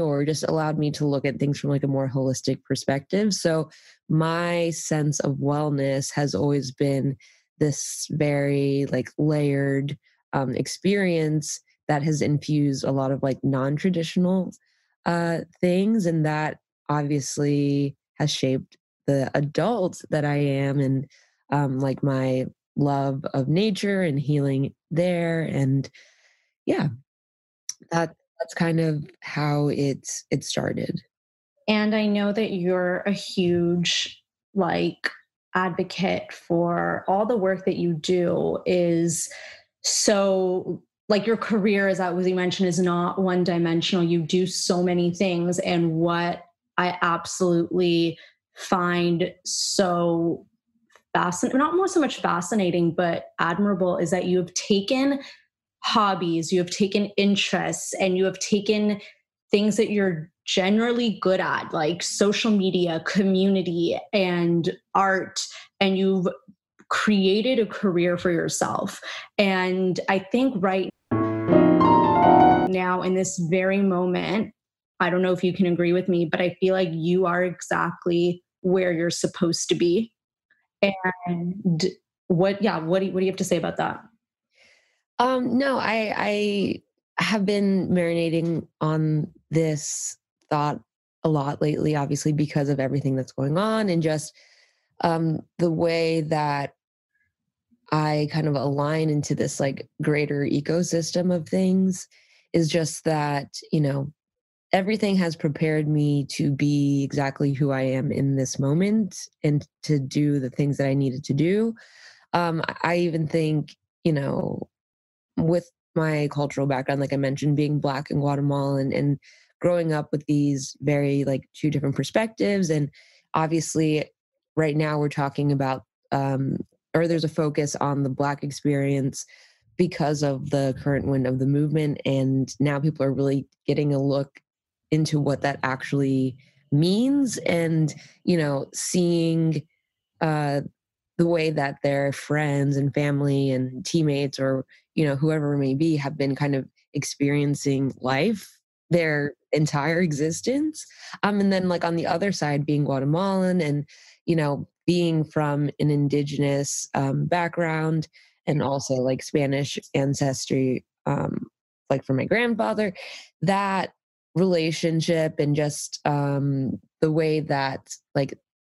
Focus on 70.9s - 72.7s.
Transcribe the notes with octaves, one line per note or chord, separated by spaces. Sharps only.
A2
F3 C4 D#4
C6
A2 A#5
A5
F5
F3 C4 D#4 F#5
F#5
F#5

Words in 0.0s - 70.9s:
or just allowed me to look at things from like a more holistic perspective so my sense of wellness has always been this very like layered um, experience that has infused a lot of like non-traditional uh, things. And that obviously has shaped the adult that I am and um, like my love of nature and healing there. And yeah, that that's kind of how it's it started. And I know that you're a huge like advocate for all the work that you do is so like your career, as I was you mentioned, is not one dimensional. You do so many things. And what I absolutely find so fascinating, not more so much fascinating, but admirable is that you have taken hobbies, you have taken interests, and you have taken things that you're generally good at, like social media, community, and art, and you've created a career for yourself. And I think right